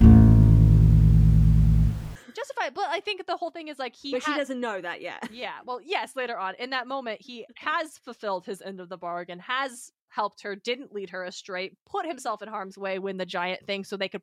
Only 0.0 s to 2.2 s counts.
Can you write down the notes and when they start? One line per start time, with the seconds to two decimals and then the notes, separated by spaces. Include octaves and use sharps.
0.01 A1 D#2